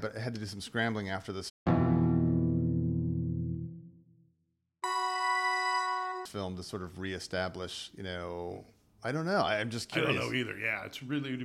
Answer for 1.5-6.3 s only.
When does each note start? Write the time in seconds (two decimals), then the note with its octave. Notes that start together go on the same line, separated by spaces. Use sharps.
1.67 F2 B2 E3
4.84 F#4 B5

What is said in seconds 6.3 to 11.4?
film to sort of reestablish, you know, I don't know. I, I'm just curious. I don't know either. Yeah, it's really to